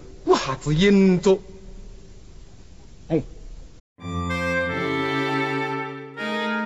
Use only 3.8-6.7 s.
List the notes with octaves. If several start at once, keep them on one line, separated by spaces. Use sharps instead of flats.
F2 D6
C5
C#3 E4 G4 A4
A3 D#4 G#4 A#4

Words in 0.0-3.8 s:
我还子赢着。哎，